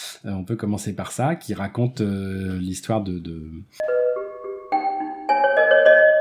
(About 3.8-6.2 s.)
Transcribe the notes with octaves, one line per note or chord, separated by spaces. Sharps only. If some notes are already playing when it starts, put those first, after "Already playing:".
Already playing: D#5
B4
G4
G4
D#4 G5
D#4
C#5 G#5
C#5
A#4 D#5
C#5
C#5 D#5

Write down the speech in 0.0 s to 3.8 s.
Euh, on peut commencer par ça, qui raconte euh, l'histoire de, de